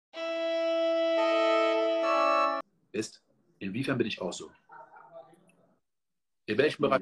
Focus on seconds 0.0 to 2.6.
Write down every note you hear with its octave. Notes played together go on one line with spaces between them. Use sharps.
E4
A4 D#5
C#4 D5 E6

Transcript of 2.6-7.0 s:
ist, inwiefern bin ich auch so? In welchem Bereich?